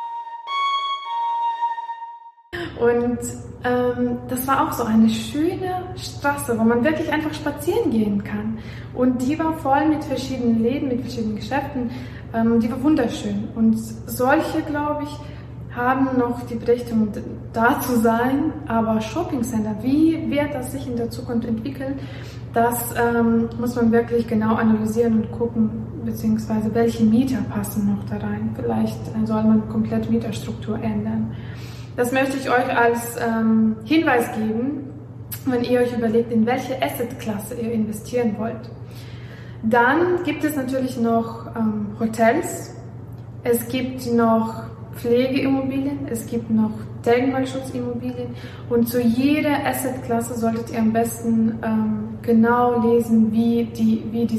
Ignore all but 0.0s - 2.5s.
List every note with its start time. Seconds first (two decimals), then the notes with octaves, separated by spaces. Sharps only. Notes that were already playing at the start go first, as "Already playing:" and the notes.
Already playing: A#5
0.49 C#6
1.07 A#5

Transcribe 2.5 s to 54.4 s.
Und ähm, das war auch so eine schöne Straße, wo man wirklich einfach spazieren gehen kann. Und die war voll mit verschiedenen Läden, mit verschiedenen Geschäften. Ähm, die war wunderschön. Und solche, glaube ich, haben noch die Berechtigung, da zu sein. Aber Shopping Center, wie wird das sich in der Zukunft entwickeln? Das ähm, muss man wirklich genau analysieren und gucken, beziehungsweise welche Mieter passen noch da rein. Vielleicht soll man komplett Mieterstruktur ändern. Das möchte ich euch als ähm, Hinweis geben, wenn ihr euch überlegt, in welche Assetklasse ihr investieren wollt. Dann gibt es natürlich noch ähm, Hotels. Es gibt noch Pflegeimmobilien, es gibt noch Denkmalschutzimmobilien. Und zu jeder Assetklasse solltet ihr am besten ähm, genau lesen, wie die, wie die